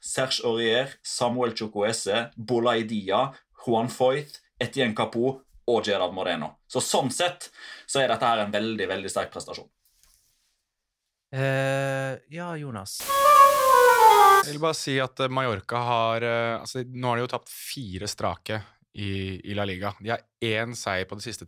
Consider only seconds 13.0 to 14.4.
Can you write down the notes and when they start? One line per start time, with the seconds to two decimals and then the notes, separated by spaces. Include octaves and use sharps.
13.09 C#5
13.24 D5
13.34 C#5
13.56 C5
13.72 B4
13.87 A#4
13.98 A4
14.09 G#4
14.20 G4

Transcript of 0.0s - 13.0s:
Serge Aurier, Samuel Chocoese, Bolaidia, Juan Foyth, Etienne Capo og Gerard Moreno. Så Sånn sett så er dette her en veldig veldig sterk prestasjon. Eh, ja, Jonas.